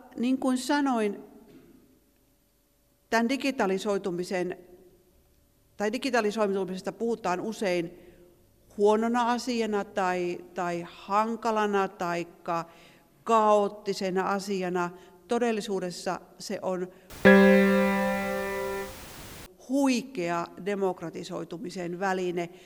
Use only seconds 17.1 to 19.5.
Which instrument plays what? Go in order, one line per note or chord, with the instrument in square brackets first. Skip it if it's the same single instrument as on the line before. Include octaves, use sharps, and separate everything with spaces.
[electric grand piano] G3 C5 G#6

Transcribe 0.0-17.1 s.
niin kuin sanoin, tämän digitalisoitumisen tai digitalisoitumisesta puhutaan usein huonona asiana tai, tai hankalana tai kaoottisena asiana. Todellisuudessa se on